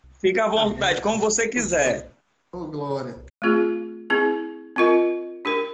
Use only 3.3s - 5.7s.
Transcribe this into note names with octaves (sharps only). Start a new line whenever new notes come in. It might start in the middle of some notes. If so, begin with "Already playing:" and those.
A3 C4 F4 G#4
C4 E4 G#4
C4 F4 A#4 D#5
D4 G4 A#4